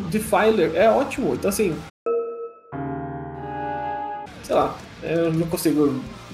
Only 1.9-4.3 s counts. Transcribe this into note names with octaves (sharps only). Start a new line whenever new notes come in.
A#4
D#2 C#3
D4 G#4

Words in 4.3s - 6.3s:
sei lá, eu não consigo.